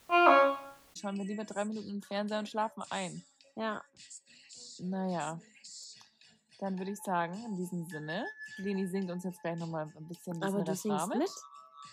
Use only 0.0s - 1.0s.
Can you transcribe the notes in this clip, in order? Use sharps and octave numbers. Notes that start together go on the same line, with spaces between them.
F4
C#4